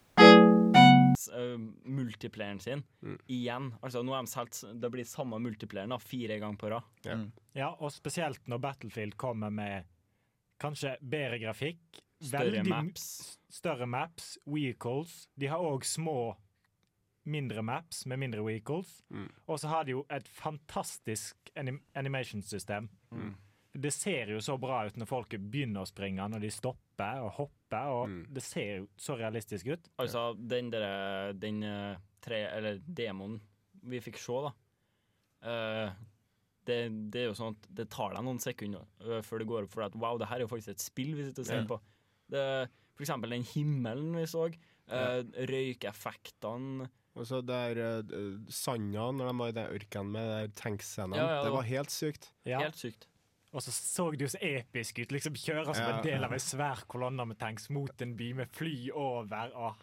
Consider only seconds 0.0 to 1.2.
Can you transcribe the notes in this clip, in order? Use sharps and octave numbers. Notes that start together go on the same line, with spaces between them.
F#3 A3 E4 G#4 B4 D5
C#3 F#3 B3 F#5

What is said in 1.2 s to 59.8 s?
øh, multiplayeren sin igjen? Altså, nå har de solgt det blir samme multiplayeren da, fire ganger på rad. Ja, og spesielt når Battlefield kommer med kanskje bedre grafikk. Større veldig maps. Større maps, vehicles. De har òg små, mindre maps med mindre vehicles. Og så har de jo et fantastisk anim animation-system. Det ser jo så bra ut når folk begynner å springe, når de stopper og hopper. Og Det ser jo så realistisk ut. Altså, den der, den øh, tre, eller demoen vi fikk se, da Uh, det, det er jo sånn at det tar deg noen sekunder uh, før det går opp for deg at wow, det her er jo faktisk et spill vi sitter og ser yeah. på. Det, for eksempel den himmelen vi så, øh, røykeffektene Og så der uh, Sanda, når de var i den ørkenen med der tankscenene, Ja, ja, det var- helt sykt. Ja. Helt sykt. Og så så det jo så episk ut. Liksom Kjøre som Ja. en del av en svær kolonne med tanks mot en by med fly over og